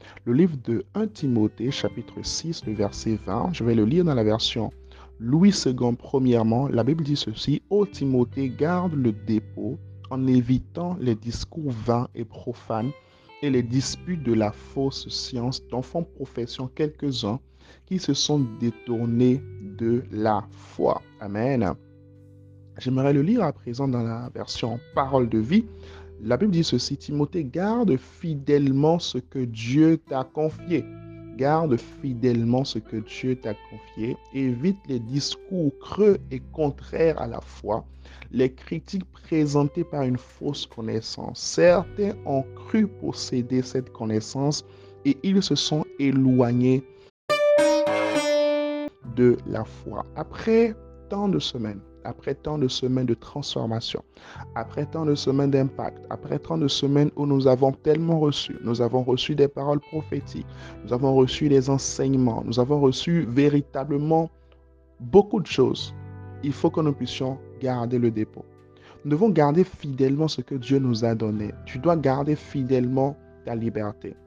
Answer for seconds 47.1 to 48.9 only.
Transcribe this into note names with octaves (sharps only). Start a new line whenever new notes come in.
D5
D#4
G#2
D4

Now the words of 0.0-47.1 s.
le livre de 1 Timothée, chapitre 6, le verset 20. Je vais le lire dans la version Louis II. Premièrement, la Bible dit ceci Ô Timothée, garde le dépôt en évitant les discours vains et profanes les disputes de la fausse science dont font profession quelques-uns qui se sont détournés de la foi. Amen. J'aimerais le lire à présent dans la version Parole de vie. La Bible dit ceci, Timothée, garde fidèlement ce que Dieu t'a confié. Garde fidèlement ce que Dieu t'a confié. Évite les discours creux et contraires à la foi les critiques présentées par une fausse connaissance. Certains ont cru posséder cette connaissance et ils se sont éloignés